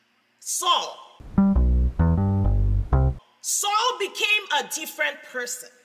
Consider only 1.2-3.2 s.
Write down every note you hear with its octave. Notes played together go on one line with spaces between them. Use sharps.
G3
B1
E2
G2
G1
C2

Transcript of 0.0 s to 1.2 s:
Saul.